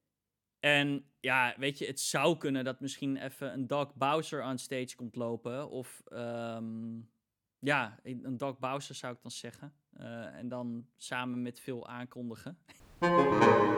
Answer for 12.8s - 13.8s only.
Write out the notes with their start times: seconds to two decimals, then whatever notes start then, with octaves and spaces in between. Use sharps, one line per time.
13.03 F3
13.17 C#3
13.31 G#2
13.41 A#2
13.46 G#2